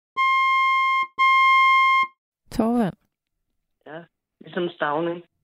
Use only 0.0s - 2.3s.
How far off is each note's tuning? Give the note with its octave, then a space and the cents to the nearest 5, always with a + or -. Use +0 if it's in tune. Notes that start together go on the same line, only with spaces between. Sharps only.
C6 +25
C6 +25